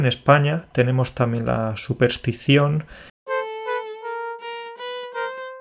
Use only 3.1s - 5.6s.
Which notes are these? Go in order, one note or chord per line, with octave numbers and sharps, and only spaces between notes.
A4 C5
B4
A#4
A#4
B4
A#4 C5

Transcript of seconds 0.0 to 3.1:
en España tenemos también la superstición